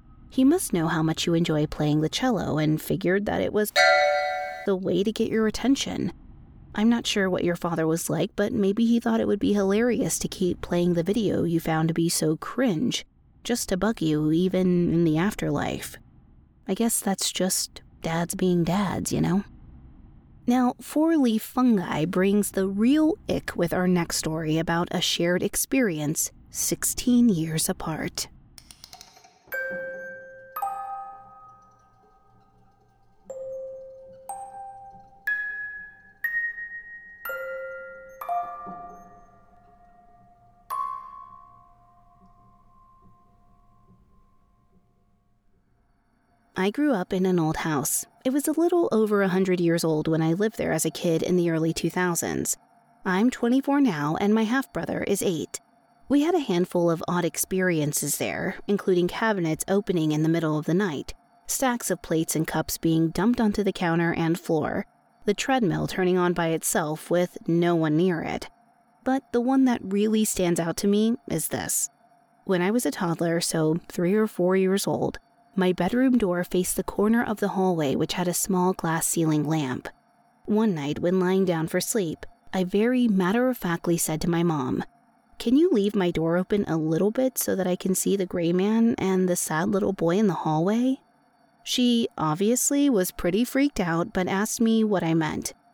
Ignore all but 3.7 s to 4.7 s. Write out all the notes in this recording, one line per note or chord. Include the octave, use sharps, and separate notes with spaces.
D5 E5 F#5 F6 G6 B6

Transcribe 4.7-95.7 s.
a way to get your attention. I'm not sure what your father was like, but maybe he thought it would be hilarious to keep playing the video you found to be so cringe, just to bug you even in the afterlife. I guess that's just dads being dads, you know? Now, four leaf fungi brings the real ick with our next story about a shared experience 16 years apart. I grew up in an old house. It was a little over a 100 years old when I lived there as a kid in the early 2000s. I'm 24 now, and my half brother is 8. We had a handful of odd experiences there, including cabinets opening in the middle of the night, stacks of plates and cups being dumped onto the counter and floor, the treadmill turning on by itself with no one near it. But the one that really stands out to me is this. When I was a toddler, so three or four years old, my bedroom door faced the corner of the hallway, which had a small glass ceiling lamp. One night, when lying down for sleep, I very matter of factly said to my mom, can you leave my door open a little bit so that I can see the gray man and the sad little boy in the hallway? She obviously was pretty freaked out, but asked me what I meant.